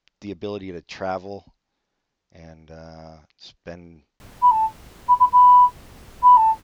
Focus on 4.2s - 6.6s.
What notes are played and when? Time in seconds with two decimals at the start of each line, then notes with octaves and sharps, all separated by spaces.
4.42 B5
4.51 A5
5.08 B5
5.20 B5
5.32 B5
6.23 B5
6.37 A5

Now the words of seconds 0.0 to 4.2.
the ability to travel, and uh, spend